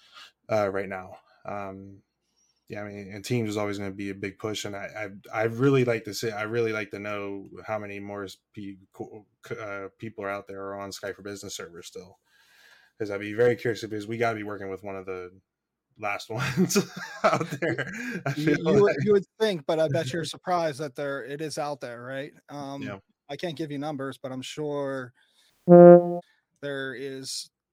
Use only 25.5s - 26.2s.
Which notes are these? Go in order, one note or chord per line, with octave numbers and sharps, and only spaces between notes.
F3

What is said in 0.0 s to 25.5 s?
uh, right now. Um, yeah, I mean, and teams is always going to be a big push, and I, I, I really like to say, I really like to know how many more uh, people are out there are on Skype for Business servers still, because I'd be very curious because we got to be working with one of the last ones out there. You, you, like. you, would think, but I bet you're surprised that there it is out there, right? Um, yeah. I can't give you numbers, but I'm sure